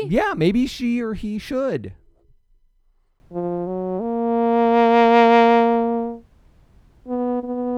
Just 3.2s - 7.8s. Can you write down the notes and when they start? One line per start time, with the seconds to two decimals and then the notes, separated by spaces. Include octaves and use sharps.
3.33 F3
3.67 F#3
4.00 A#3
7.08 B3
7.43 B3